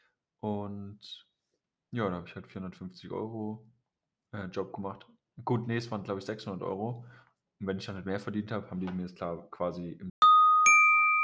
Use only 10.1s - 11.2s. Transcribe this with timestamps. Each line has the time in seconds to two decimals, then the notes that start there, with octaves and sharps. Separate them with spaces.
10.22 D#6
10.66 D7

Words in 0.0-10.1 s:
Und ja, da habe ich halt 450 € äh, Job gemacht. Gut, ne, es waren, glaube ich, 600 €. Und wenn ich dann halt mehr verdient habe, haben die mir das klar quasi im